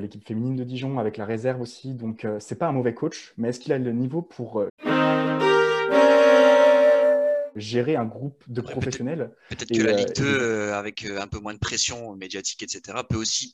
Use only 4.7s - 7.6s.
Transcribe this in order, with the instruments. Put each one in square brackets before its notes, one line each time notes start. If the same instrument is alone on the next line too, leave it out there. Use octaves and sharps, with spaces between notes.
[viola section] D#3 C4 D#4
G4 A#4
[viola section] C4 C#4 A#4 [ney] D5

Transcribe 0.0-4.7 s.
l'équipe féminine de Dijon, avec la réserve aussi. Donc, euh, c'est pas un mauvais coach, mais est-ce qu'il a le niveau pour euh,